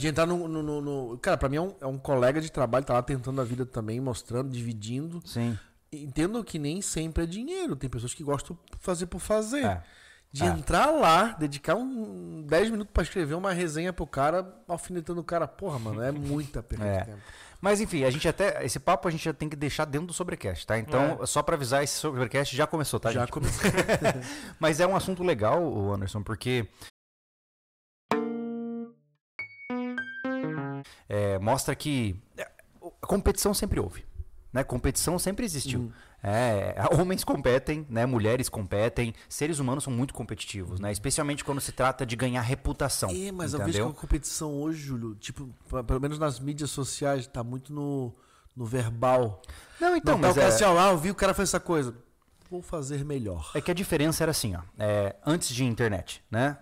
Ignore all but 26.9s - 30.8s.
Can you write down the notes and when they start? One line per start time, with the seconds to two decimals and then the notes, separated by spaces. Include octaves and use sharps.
28.11 D3 A#3
29.39 C#7
29.70 B3
29.98 G6
30.24 C4
30.43 D#3
30.57 C#3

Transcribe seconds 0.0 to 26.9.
De entrar no, no- no- no- Cara, pra mim é um, é um colega de trabalho, tá lá tentando a vida também, mostrando, dividindo. Sim. Entendo que nem sempre é dinheiro. Tem pessoas que gostam de fazer por fazer. É. De É. entrar lá, dedicar um 10 minutos pra escrever uma resenha pro cara, alfinetando o cara. Porra, mano, é muita perda É. de tempo. Mas enfim, a gente até. Esse papo a gente já tem que deixar dentro do sobrecast, tá? Então, só pra avisar, esse sobrecast já começou, tá, Já gente? comecei. Mas é um assunto legal, o Anderson, porque